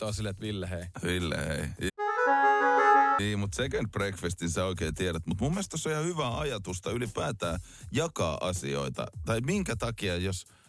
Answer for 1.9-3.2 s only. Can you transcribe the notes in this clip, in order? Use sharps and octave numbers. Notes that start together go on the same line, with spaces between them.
G#4
A4
B4
C#4 C#5
G#4
C#4 B4
G#4 A4
C#4 A4